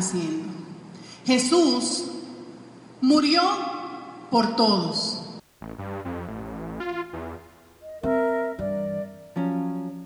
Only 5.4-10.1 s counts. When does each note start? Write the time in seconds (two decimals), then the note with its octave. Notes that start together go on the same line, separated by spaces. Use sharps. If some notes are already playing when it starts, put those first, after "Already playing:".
5.61 A1
5.78 G2
6.05 F2
6.28 A1
6.80 F4
7.13 E2
7.81 D#5
8.03 C4 A#4 E5
8.59 G2 E3 D5
9.36 F3 F#3 C#4